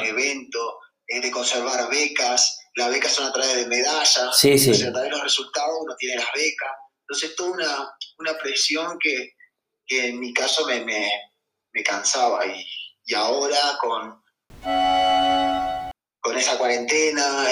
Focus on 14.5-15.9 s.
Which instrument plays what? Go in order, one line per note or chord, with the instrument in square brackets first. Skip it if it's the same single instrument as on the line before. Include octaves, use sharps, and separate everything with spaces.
[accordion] C#4 E5 [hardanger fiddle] F#5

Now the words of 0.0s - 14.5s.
eventos, eh, de conservar becas, las becas son a través de medallas, sí, sí. a través de los resultados uno tiene las becas, entonces toda una, una presión que, que, en mi caso me, me, me cansaba y, y ahora con,